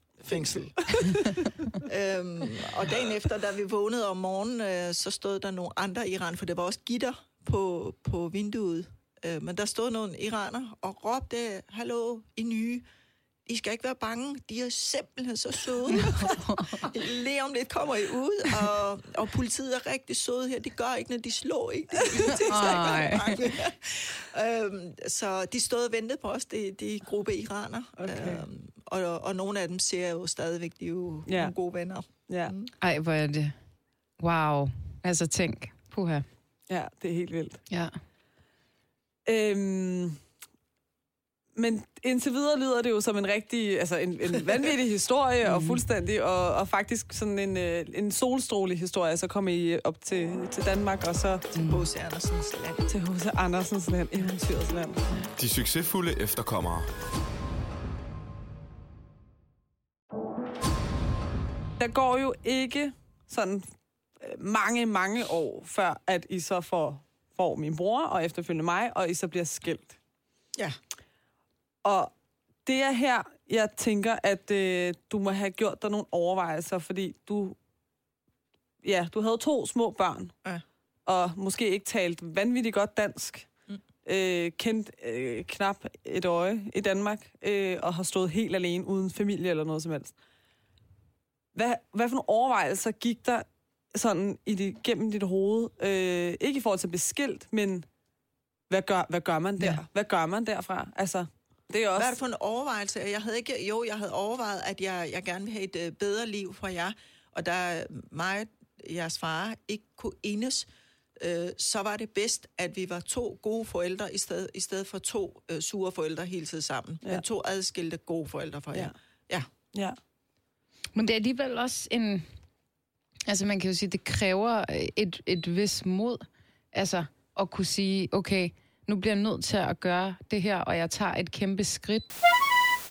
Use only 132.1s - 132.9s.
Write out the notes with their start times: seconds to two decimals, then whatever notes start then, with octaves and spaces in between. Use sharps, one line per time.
132.24 F5
132.33 B5
132.41 C#6
132.50 B5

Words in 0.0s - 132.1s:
fængsel. øhm, og dagen efter, da vi vågnede om morgenen, øh, så stod der nogle andre iran, for det var også gitter på, på vinduet. Øh, men der stod nogle iraner og råbte, hallo, I nye, I skal ikke være bange. De er simpelthen så søde. Lige om lidt kommer I ud, og, og politiet er rigtig søde her. De gør ikke, når de slår ikke. De, de være bange. øhm, så de stod og ventede på os, de, de gruppe iraner. Okay. Øhm, og, og nogle af dem ser jo stadigvæk, de er jo Ja. nogle gode venner. Ja, Ej, hvor er det... Wow. Altså, tænk. Puha. ja, det er helt vildt. Ja. Øhm, men indtil videre lyder det jo som en rigtig, altså en, en vanvittig historie, og fuldstændig, og, og faktisk sådan en, øh, en solstråle historie. Så kom I op til, til Danmark, og så H.C. Andersens land. til H.C. Andersens land, eventyrets land. De succesfulde efterkommere. Der går jo ikke sådan øh, mange, mange år, før at I så får, får min bror, og efterfølgende mig, og I så bliver skilt. Ja. Og det er her, jeg tænker, at øh, du må have gjort dig nogle overvejelser, fordi du, ja, du havde to små børn, Ja. og måske ikke talt vanvittigt godt dansk, mm. øh, kendt øh, knap et øje i Danmark, øh, og har stået helt alene uden familie eller noget som helst. Hvad, hvad for nogle overvejelser gik der sådan i det, gennem dit hoved? Øh, ikke i forhold til beskilt, men hvad gør, hvad gør man der? Ja. Hvad gør man derfra? Altså, det er også... Hvad er det for en overvejelse? Jeg havde ikke, jo, jeg havde overvejet, at jeg, jeg gerne vil have et øh, bedre liv for jer, og da mig, jeres far, ikke kunne enes, øh, så var det bedst, at vi var to gode forældre, i stedet, i stedet for to øh, sure forældre hele tiden sammen. Ja. Ja. Men to adskilte gode forældre for jer. Ja. Ja. Men det er alligevel også en... Altså, man kan jo sige, det kræver et, et vis mod, altså, at kunne sige, okay, nu bliver jeg nødt til at gøre det her, og jeg tager et kæmpe skridt.